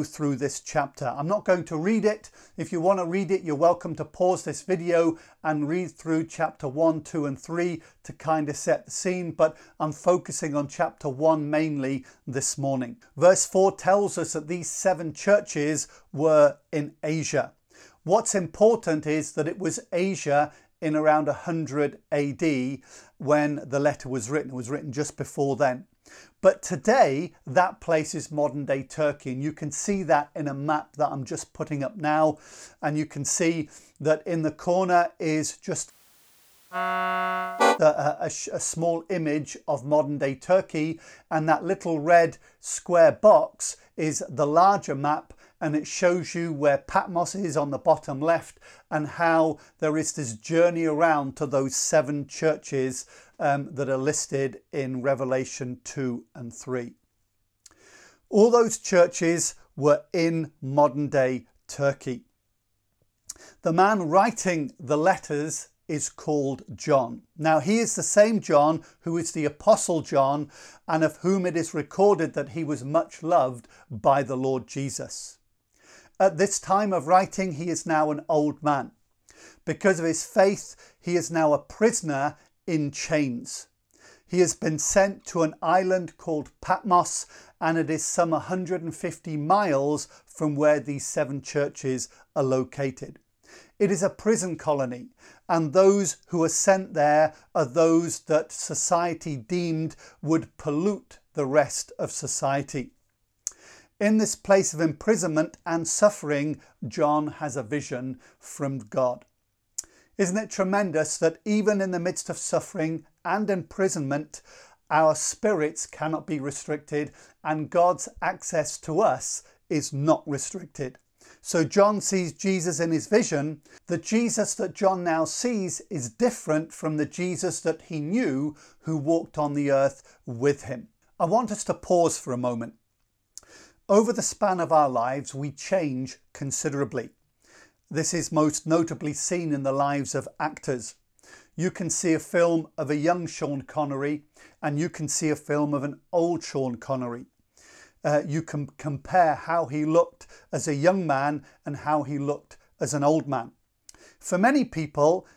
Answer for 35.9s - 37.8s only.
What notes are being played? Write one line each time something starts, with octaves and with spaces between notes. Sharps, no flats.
F#3 F5
A#3 C#4 D4 G4 B4